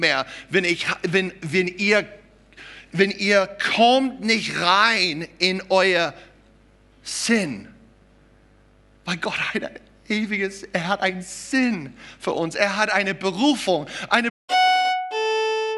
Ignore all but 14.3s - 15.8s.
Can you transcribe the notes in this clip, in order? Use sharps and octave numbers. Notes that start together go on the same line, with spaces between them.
F#5
A4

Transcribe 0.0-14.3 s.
mehr, wenn, ich, wenn, wenn, ihr, wenn ihr kommt nicht rein in euer Sinn. Weil Gott hat ewiges, er hat einen Sinn für uns. Er hat eine Berufung, eine